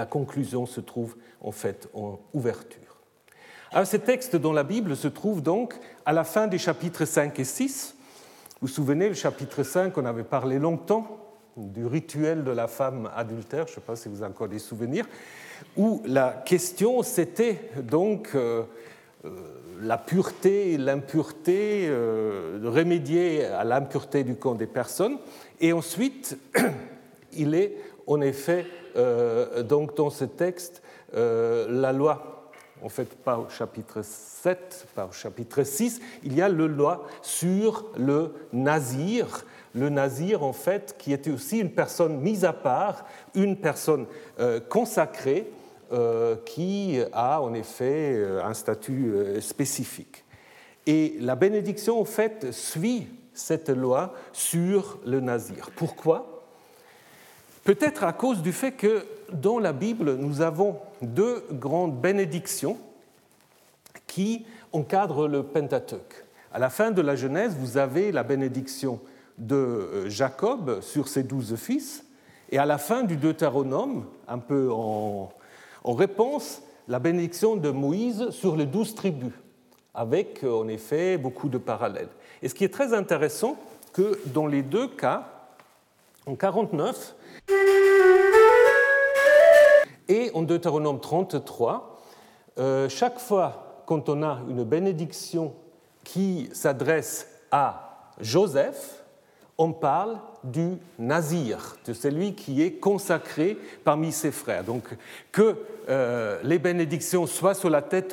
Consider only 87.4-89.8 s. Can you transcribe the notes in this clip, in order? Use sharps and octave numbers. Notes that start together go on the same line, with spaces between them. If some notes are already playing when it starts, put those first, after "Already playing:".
G4
G4
G4
F#4
G4
A4
B4
C#5
C#5
D5
E5
D5
C#5